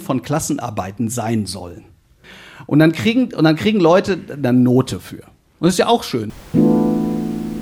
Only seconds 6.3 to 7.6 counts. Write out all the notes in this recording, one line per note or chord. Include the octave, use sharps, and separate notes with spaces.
E3 A3 B3 D4 F4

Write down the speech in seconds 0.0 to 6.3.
von Klassenarbeiten sein sollen. Und dann kriegen, und dann kriegen Leute eine Note für. Und das ist ja auch schön,